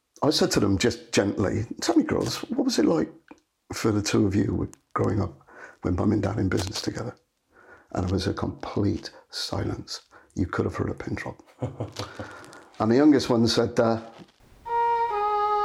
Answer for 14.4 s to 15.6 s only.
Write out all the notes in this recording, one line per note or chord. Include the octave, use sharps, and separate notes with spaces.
A#4
G#4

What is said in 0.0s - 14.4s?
I said to them just gently, Tell me, girls, what was it like for the two of you growing up when mum and dad in business together? And it was a complete silence. You could have heard a pin drop. and the youngest one said, uh,